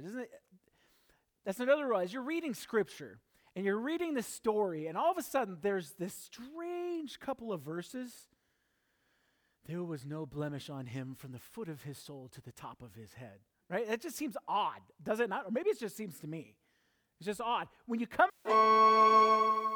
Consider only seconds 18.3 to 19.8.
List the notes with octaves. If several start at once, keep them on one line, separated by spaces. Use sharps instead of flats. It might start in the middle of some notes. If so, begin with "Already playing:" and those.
A3 C#6